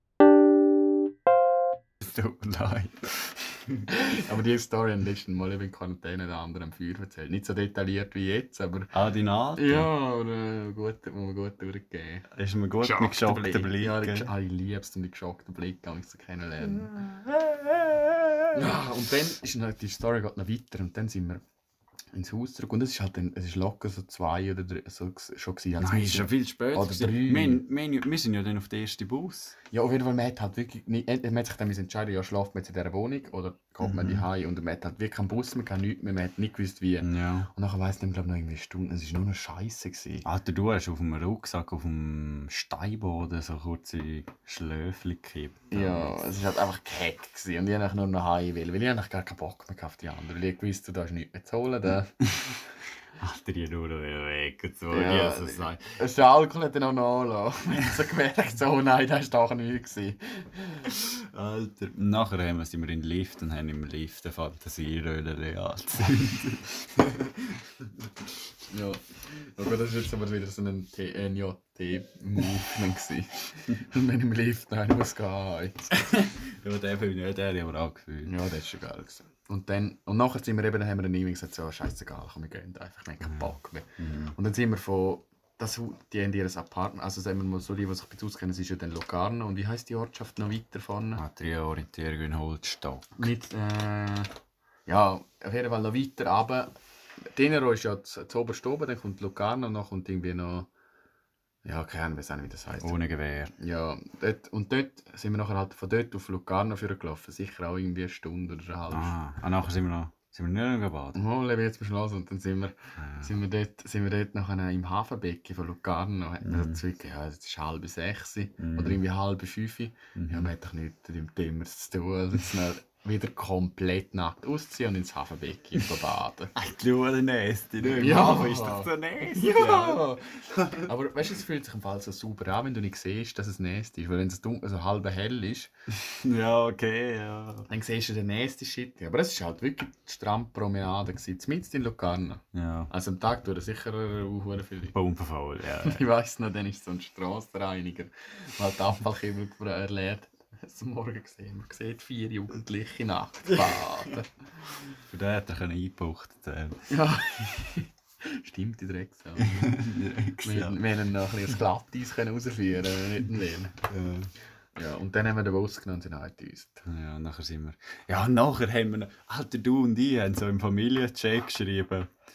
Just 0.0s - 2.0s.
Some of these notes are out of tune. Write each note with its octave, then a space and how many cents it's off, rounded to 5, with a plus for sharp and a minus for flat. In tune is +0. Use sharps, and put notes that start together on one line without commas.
D4 +0 G4 +0
C5 +0 F5 +0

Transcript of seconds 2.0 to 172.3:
Es tut mir leid. Aber die Story haben letzten Mal eben in Quarantäne den anderen am Feuer erzählt. Nicht so detailliert wie jetzt, aber. Ah, die Nadel? Ja, aber äh, gut, muss man gut durchgeben. Ist mir gut mit geschockten Blick. Ja, die, gell? ah, ich liebe es, um die geschockten Blick um mich zu kennenlernen. Ja, und dann ist noch, die Story geht noch weiter und dann sind wir ins Haus zurück und es ist halt dann, es ist locker so zwei oder drei, so schon gewesen. Also Nein, ist schon viel später. Oder drei. Wir, wir, wir sind ja dann auf den ersten Bus. Ja, auf jeden Fall, man hat halt wirklich nicht, äh, man hat sich dann entscheiden, ja, schlaft man jetzt in dieser Wohnung oder geht man die Hause und man hat halt wirklich keinen Bus mehr, kein nichts mehr, man hat nicht gewusst, wie. Ja. Und nachher weiss ich glaube noch irgendwie Stunden, es war nur noch Scheiße. Gewesen. Alter, du hast auf dem Rucksack, auf dem Steinboden so kurze Schläfchen gekippt. Ja, es war halt einfach keck gewesen. und ich wollte nur noch heim, weil ich eigentlich gar keinen Bock mehr auf die anderen. Weil ich gewusst, du darfst nichts mehr zu holen. Da. Alter, die nur weg und so. Ja, Ja, so sagen. Der Alkohol hat dann auch nachgelassen. Ich habe so gemerkt, so, oh nein, das war doch nichts. Alter. Nachher haben wir, sind wir in den Lift und haben im Lift eine Fantasieröhle angezündet. Ja, aber das war jetzt aber wieder so ein NJT-Movement. gewesen. Und wenn ich im Lift noch muss gehen ja, den bin ich nicht, den habe ich aber auch gefühlt. Ja, das war schon geil. Gewesen. Und, dann, und nachher sind wir eben, dann haben wir dann irgendwie gesagt, so, scheißegal, komm, wir gehen einfach, wir haben keinen Bock mehr. Und dann sind wir von, das, die haben ihr Apartment, also sagen wir mal so, die, die sich ein bisschen auskennen, es ist ja dann Locarno. Und wie heisst die Ortschaft noch weiter vorne? Materialorientierung in Holzstock. Mit, äh, ja, auf jeden Fall noch weiter runter. Tenero ist ja zu, oberst oben, dann kommt Locarno und dann kommt irgendwie noch, ja, keine Ahnung, ich weiß auch nicht, wie das heisst. Ohne Gewehr. Ja, dort, und dort sind wir nachher halt von dort auf Locarno für gelaufen. Sicher auch irgendwie eine Stunde oder eine halbe. Ah, und nachher sind wir noch, sind wir nicht noch gebadet. Oh, lebe jetzt beschlossen. Und dann sind wir, sind wir dort, sind wir dort nachher im Hafenbecken von Locarno. Hat man so wirklich, ja, es ist halb sechs oder irgendwie halb fünf. Ja, man hat doch nichts mit dem Thema zu tun. Also wieder komplett nackt ausziehen und ins Hafenbecken baden. Du, der Nächste, ne? Ja. Aber ist doch der Nächste. Ja! Aber weißt du, es fühlt sich im Fall so super an, wenn du nicht siehst, dass es Nest ist. Weil wenn es dunkel, also halb hell ist, Ja, okay, ja. dann siehst du den nächsten Shit. Aber es war halt wirklich die Strandpromenade, zumindest in Locarno. Ja. Also am Tag tut er sicher auch Leute. Bombenfaul, ja. Ich weiss noch, dann ist so ein Strassenreiniger, der die Abfallkübel erleert. Du morgen gesehen? Man sieht vier Jugendliche nackt baden. Für den hätte er können eingebucht werden. ja. Stimmt, die Drecksau. Wir wir hätten noch ein bisschen das Glatteis können rausführen können, nicht den Lehnen. Ja, und dann haben wir den Bus genommen und sind heimgedüst. Ja, und nachher sind wir. Ja, nachher haben wir. noch- Alter, du und ich haben so im Familiencheck geschrieben.